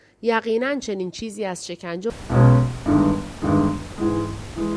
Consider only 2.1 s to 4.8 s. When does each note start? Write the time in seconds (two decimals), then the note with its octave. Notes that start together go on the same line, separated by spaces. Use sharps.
2.30 B1 B2 G#3 C#4
2.85 G1 G2 D#3 G#3
3.42 G1 G2 D#3 G#3
3.98 G#2 E3 G#3
4.56 E3 G#3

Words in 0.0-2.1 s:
یقینا چنین چیزی از شکنجه